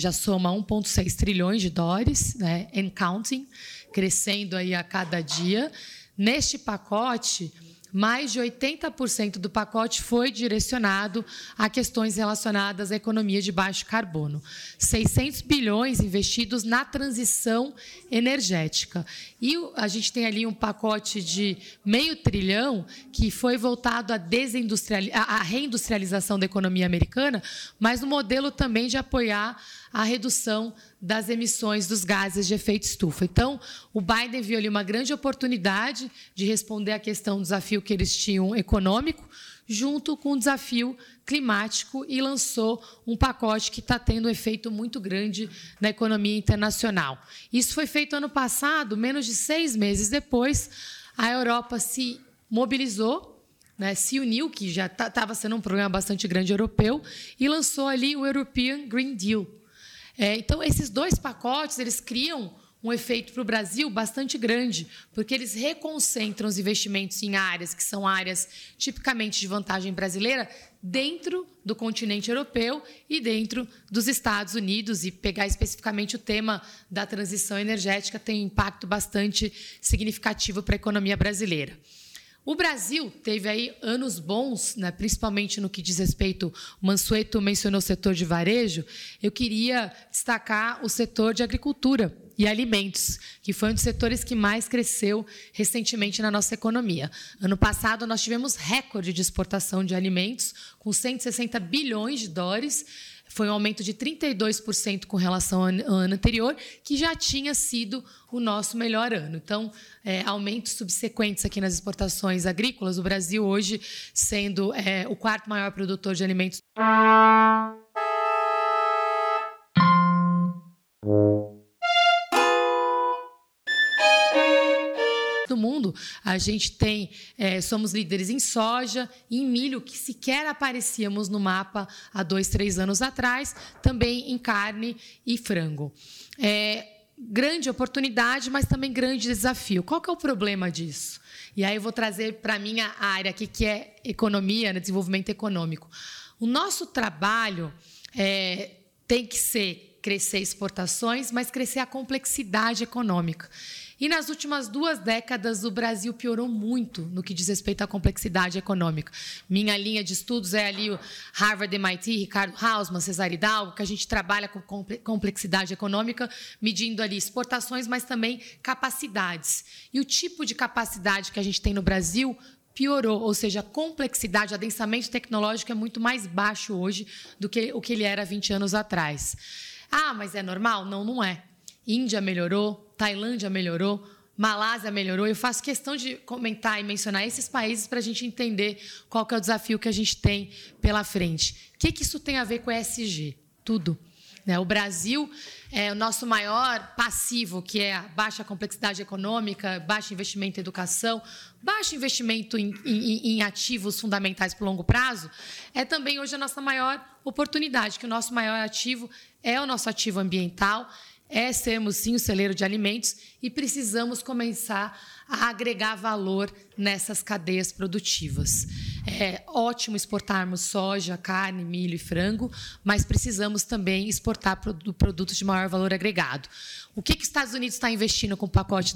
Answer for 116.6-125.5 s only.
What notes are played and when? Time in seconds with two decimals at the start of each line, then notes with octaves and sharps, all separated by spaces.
116.79 A3
117.96 G#4 A4 E5
119.77 F3 C6
121.05 G#2
121.81 F5
122.32 F4 G#4 B4
123.67 A6
123.99 D#5 G#5
124.33 D#4 C#5
124.95 A#4 D5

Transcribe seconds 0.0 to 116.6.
já soma 1,6 trilhões de dólares, né, and counting, crescendo aí a cada dia. Neste pacote, mais de 80% do pacote foi direcionado a questões relacionadas à economia de baixo carbono. 600 bilhões investidos na transição energética. E a gente tem ali um pacote de meio trilhão que foi voltado à, à reindustrialização da economia americana, mas no modelo também de apoiar a redução das emissões dos gases de efeito estufa. Então, o Biden viu ali uma grande oportunidade de responder à questão do desafio que eles tinham econômico, junto com o desafio climático, e lançou um pacote que está tendo um efeito muito grande na economia internacional. Isso foi feito ano passado, menos de seis meses depois, a Europa se mobilizou né, se uniu, que já estava sendo um programa bastante grande europeu, e lançou ali o European Green Deal, é, então, esses dois pacotes eles criam um efeito para o Brasil bastante grande, porque eles reconcentram os investimentos em áreas que são áreas tipicamente de vantagem brasileira dentro do continente europeu e dentro dos Estados Unidos. E pegar especificamente o tema da transição energética tem um impacto bastante significativo para a economia brasileira. O Brasil teve aí anos bons, né, principalmente no que diz respeito, o Mansueto mencionou o setor de varejo, eu queria destacar o setor de agricultura e alimentos, que foi um dos setores que mais cresceu recentemente na nossa economia. Ano passado, nós tivemos recorde de exportação de alimentos, com 160 bilhões de dólares, foi um aumento de 32% com relação ao ano anterior, que já tinha sido o nosso melhor ano. Então, é, aumentos subsequentes aqui nas exportações agrícolas, o Brasil hoje sendo é, o quarto maior produtor de alimentos